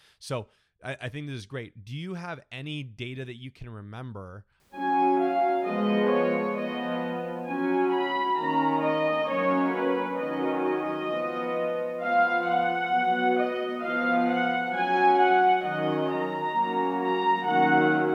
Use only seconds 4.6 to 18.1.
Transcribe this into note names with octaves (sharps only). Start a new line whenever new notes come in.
F#3 C#4 G#5
F5
F3 G#3 B3 D#5
C#5
F3 B3 D#5
F#3 C#4 G#5
B5
D#3 A#3 C#4 A#5
D#5
F#3 A#3 C#4 C#5
B4
D#3 F#3 C#4 D#5
D#5
F3 B3
F3 B3 F5
F#5
F#3 B3
D#5
F3 B3 F5
F#5
F#3 C#4 G#5
F#5
D#3 F#3 C#4 D#5
A#5
F#3 A#3 C#4
A#5
D#3 F#3 A#3 C#4 F#5